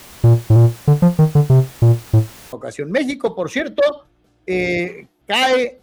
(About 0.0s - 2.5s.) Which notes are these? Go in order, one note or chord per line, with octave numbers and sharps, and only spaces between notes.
A#2
A2
A#2
D3
F3
D#3
D3
C3
A#2
A2